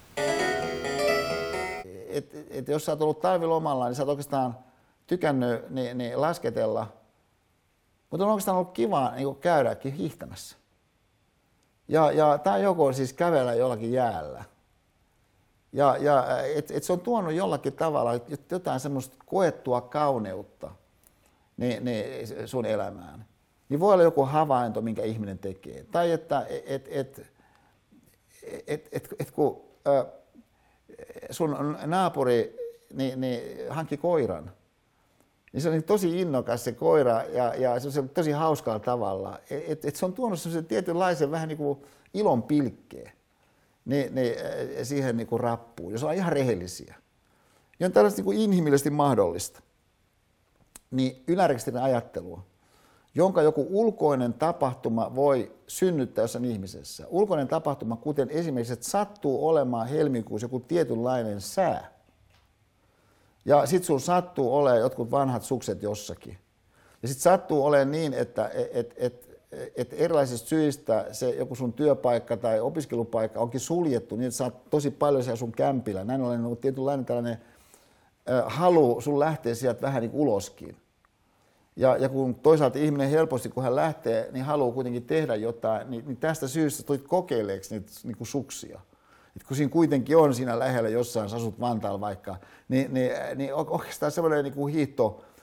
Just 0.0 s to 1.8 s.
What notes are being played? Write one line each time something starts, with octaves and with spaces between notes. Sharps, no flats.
C#3 D4
E4
E2 F#4
E2
C#3
D5
E2 E5
E2
F#3